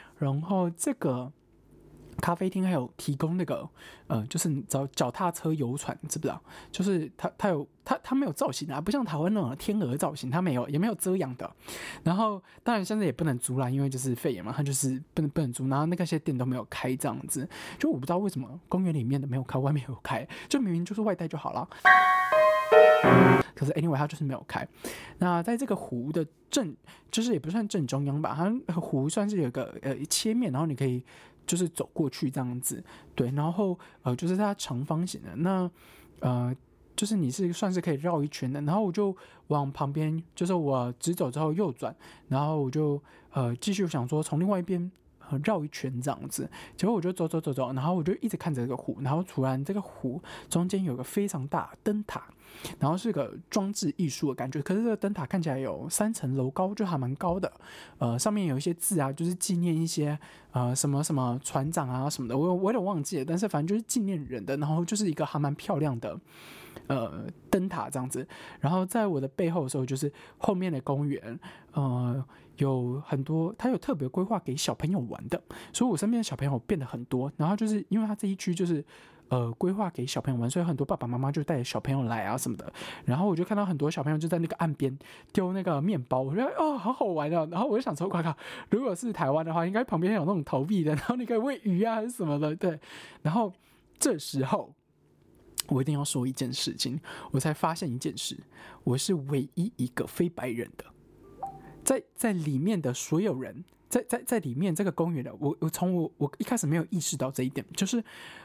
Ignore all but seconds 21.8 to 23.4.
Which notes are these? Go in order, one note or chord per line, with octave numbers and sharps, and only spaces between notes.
F#5 C#6 G6 G#6 A#6 B6
D#5 C6
A4 A#4 D#5 F#5
B1 F2 C3 F#3 F#4